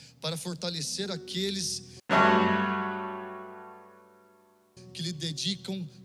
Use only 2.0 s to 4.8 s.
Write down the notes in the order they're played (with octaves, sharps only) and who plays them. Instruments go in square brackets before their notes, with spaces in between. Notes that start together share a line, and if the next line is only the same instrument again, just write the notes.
[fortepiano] G2 F#3 G3 A3 F#4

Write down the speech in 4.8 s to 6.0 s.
que lhe dedicam